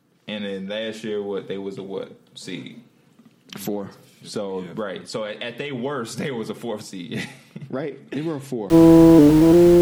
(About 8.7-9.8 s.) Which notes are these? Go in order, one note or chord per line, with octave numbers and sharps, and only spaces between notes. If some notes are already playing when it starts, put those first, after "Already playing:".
Already playing: E3
D3
D#3
E3
F3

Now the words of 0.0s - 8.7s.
And then last year, what they was a what seed? Four, So Yeah. right, so at, at their worst, they was a fourth seed. right? They were a four.